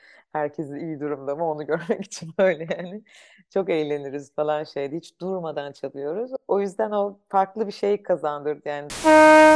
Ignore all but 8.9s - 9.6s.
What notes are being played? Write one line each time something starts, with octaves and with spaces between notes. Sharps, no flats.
D#4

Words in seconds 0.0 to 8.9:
herkes iyi durumda mı onu görmek için böyle yani çok eğleniriz falan şeydi hiç durmadan çalıyoruz o yüzden o farklı bir şey kazandırdı yani